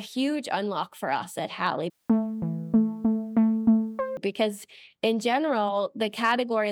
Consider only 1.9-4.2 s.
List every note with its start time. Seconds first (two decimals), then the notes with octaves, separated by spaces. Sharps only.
2.10 A3
2.42 E3
2.74 A3
3.04 A3
3.37 A3
3.67 A3
3.99 C5